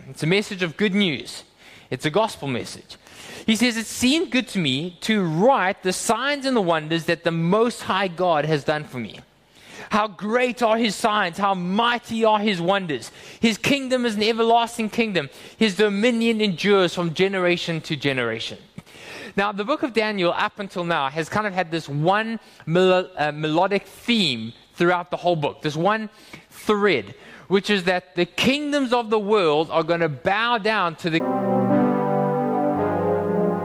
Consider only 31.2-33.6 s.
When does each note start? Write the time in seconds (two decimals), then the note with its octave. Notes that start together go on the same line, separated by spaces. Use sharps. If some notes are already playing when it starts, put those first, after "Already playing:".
Already playing: B2 G3 C4
31.69 D3 G3 B3
32.75 G2 F3 G#3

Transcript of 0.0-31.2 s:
It's a message of good news. It's a gospel message. He says, It seemed good to me to write the signs and the wonders that the Most High God has done for me. How great are his signs, how mighty are his wonders. His kingdom is an everlasting kingdom, his dominion endures from generation to generation. Now, the book of Daniel, up until now, has kind of had this one mel- uh, melodic theme throughout the whole book, this one thread, which is that the kingdoms of the world are going to bow down to the